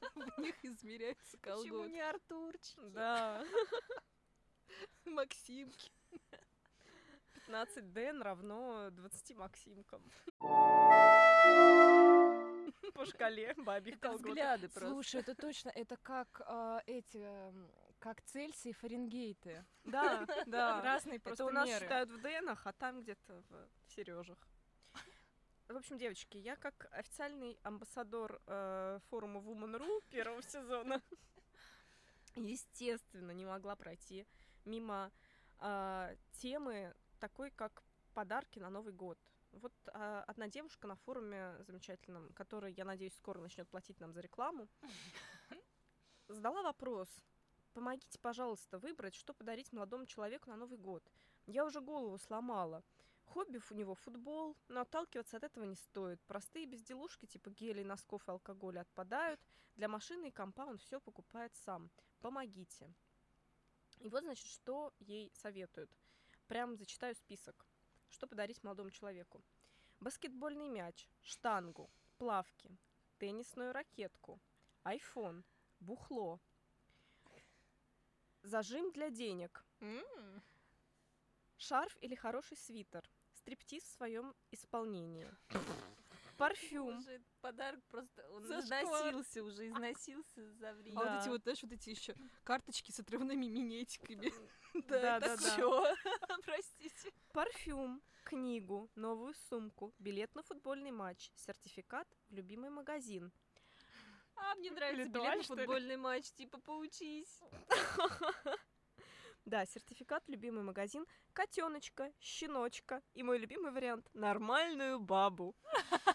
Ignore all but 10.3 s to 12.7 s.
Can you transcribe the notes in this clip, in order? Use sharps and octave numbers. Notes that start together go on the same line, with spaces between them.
B1 D3 A5
E5
A#3 D4 F4